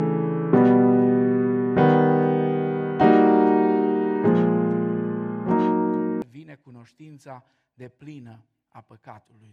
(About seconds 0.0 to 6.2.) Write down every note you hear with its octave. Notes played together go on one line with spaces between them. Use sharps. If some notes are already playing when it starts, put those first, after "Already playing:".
Already playing: C#3 E3 A3 D4
B2 G3 B3
D#3 G3 B3
G3 A#3 D#4 F#4
A#2 F3 G#3
F#3 A#3 D#4